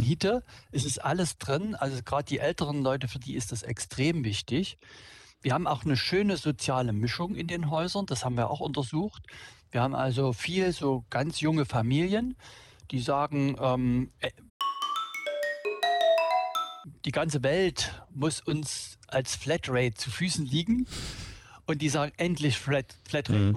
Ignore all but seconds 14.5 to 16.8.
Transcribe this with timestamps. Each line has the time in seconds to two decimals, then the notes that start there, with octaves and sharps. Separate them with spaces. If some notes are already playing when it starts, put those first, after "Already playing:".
14.61 C#6
14.82 D6
14.96 E6
15.14 C#7
15.26 D5
15.43 A#6
15.65 G#4
15.83 F5
16.01 E5
16.18 B5
16.31 F#5
16.55 E6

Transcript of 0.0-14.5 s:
Miete. Es ist alles drin. Also gerade die älteren Leute, für die ist das extrem wichtig. Wir haben auch eine schöne soziale Mischung in den Häusern. Das haben wir auch untersucht. Wir haben also viel so ganz junge Familien, die sagen, ähm, äh,